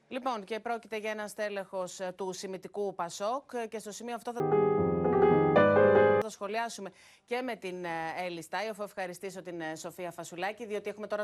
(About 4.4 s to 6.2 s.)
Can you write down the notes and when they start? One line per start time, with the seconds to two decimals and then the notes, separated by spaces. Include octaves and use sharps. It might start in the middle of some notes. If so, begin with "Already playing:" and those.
Already playing: D#3 B3 G4 G#4
4.52 G3 G#4
4.78 F2
5.04 B3 G#4
5.13 G4
5.22 G#4
5.31 D#3
5.56 G#2 B4 D5
5.76 G#4 C5
5.82 G3
5.95 G#4 C5